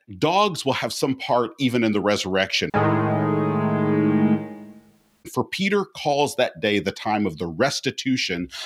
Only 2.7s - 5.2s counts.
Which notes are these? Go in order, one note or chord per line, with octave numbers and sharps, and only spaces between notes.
A2 D#3 G#3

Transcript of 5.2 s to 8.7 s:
For Peter calls that day the time of the restitution